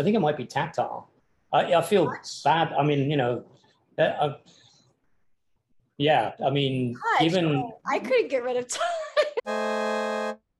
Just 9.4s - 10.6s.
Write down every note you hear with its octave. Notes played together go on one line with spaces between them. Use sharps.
A3 C5 D#5 G#5